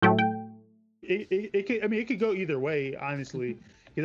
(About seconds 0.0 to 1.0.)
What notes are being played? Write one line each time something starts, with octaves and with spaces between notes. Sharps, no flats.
A2 F#3 A3 G5
G5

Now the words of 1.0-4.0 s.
it, it, it could. I mean, it could go either way, honestly, because